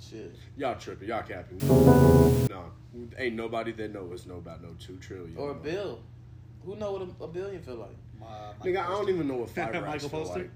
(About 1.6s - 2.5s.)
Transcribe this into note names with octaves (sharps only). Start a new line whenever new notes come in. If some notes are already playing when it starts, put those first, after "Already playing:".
Already playing: F#1
E2 C3
F#1 B3
E2 C3
E1